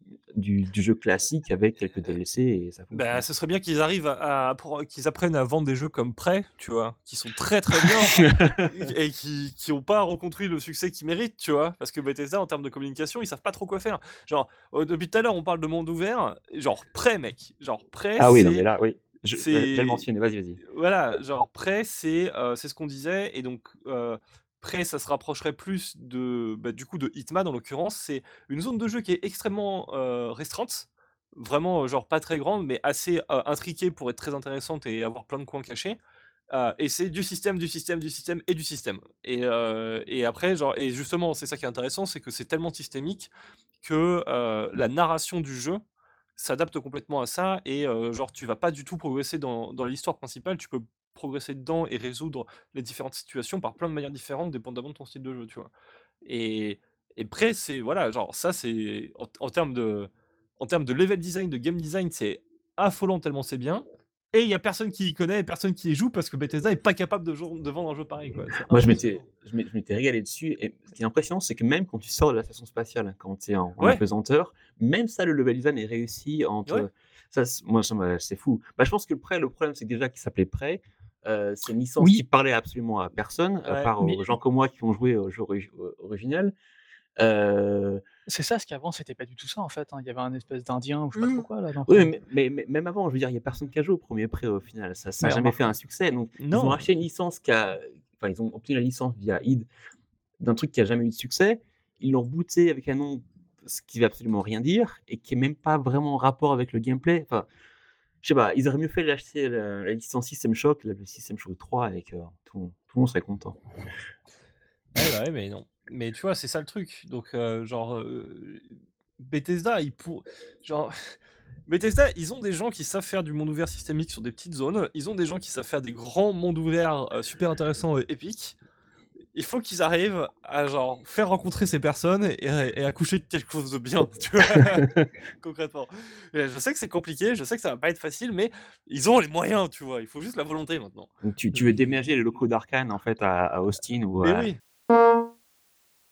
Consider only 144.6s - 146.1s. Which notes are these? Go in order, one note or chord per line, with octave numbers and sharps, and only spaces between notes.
A#3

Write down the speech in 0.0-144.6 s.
du du jeu classique avec quelques DLC et ça Bah, ce serait bien qu'ils arrivent à qu'ils apprennent à vendre des jeux comme Prey, tu vois? Qui sont très, très bien et qui qui ont pas rencontré le succès qu'ils méritent, tu vois? Parce que Bethesda, en termes de communication, ils savent pas trop quoi faire. Genre, heu, depuis tout à l'heure, on parle de monde ouvert, genre Prey, mec, genre Prey, Ah oui, non, mais là, oui, je le c'est mentionner, vas-y, vas-y. voilà, genre Prey, c'est, heu, c'est ce qu'on disait et donc, heu, Prey, ça se rapprocherait plus de, bah, du coup, de Hitman, en l'occurrence. C'est une zone de jeu qui est extrêmement, heu, restreinte, vraiment, heu, genre pas très grande, mais assez, heu, intriquée pour être très intéressante et avoir plein de coins cachés. Et c'est du système, du système, du système et du système et et après, genre et justement, c'est ça qui est intéressant, c'est que c'est tellement systémique que, la narration du jeu s'adapte complètement à ça et heu, genre tu vas pas du tout progresser dans dans l'histoire principale, tu peux progresser dedans et résoudre les différentes situations par plein de manières différentes, dépendamment de ton style de jeu, tu vois? Et et Prey, c'est voilà, genre ça, c'est en en termes de en termes de level design, de game design, c'est affolant tellement c'est bien et il y a personne qui y connaît personne qui y joue parce que Bethesda est pas capable de jour de vendre un jeu pareil, quoi. Moi, je m'étais je m'é je m'étais régalé dessus et ce qui est impressionnant, c'est que même quand tu sors de la station spatiale, quand tu es en en Ouais. apesanteur, même ça, le level design est réussi entre Ouais. ça, moi, c'est fou. Bah, je pense que le Prey, le problème, c'est déjà qu'il s'appelait Prey, heu, c'est une licence qui Oui, parlait absolument à personne, à part mais aux gens comme moi qui ont joué au jeu ori original. Heu, c'est ça, parce qu'avant, c'était pas du tout ça, en fait, hein. Il y avait un espèce d'Indien ou je sais pas trop Mmh. quoi, là, oui, premier. mais mais mais même avant, je veux dire, il y a personne qui a joué au 1er Prey, au final. Ça ça a Mais jamais fait un succès, donc ils ont acheté une licence qui a enfin, ils ont obtenu la licence via id d'un truc qui a jamais eu de succès. Ils l'ont rebooté avec un nom, ce qui veut absolument rien dire et qui est même pas vraiment en rapport avec le gameplay. Enfin, je sais pas, ils auraient mieux fait d'acheter la la licence System Shock, le System Shock 3 et que tout tout le monde serait content. Ouais, bah, ouais, mais non. Mais tu vois, c'est ça le truc. Donc, heu, genre, heu, Bethesda, ils pour genre Bethesda, ils ont des gens qui savent faire du monde ouvert systémique sur des petites zones. Ils ont des gens qui savent faire des grands mondes ouverts, heu, super intéressants et épiques. Il faut qu'ils arrivent à genre faire rencontrer ces personnes et et accoucher de quelque chose de bien, tu vois? Concrètement. Et je sais que c'est compliqué, je sais que ça va pas être facile, mais ils ont les moyens, tu vois? Il faut juste la volonté maintenant. Tu tu veux déménager les locaux d'Arkane, en fait, à à Austin ou à oui,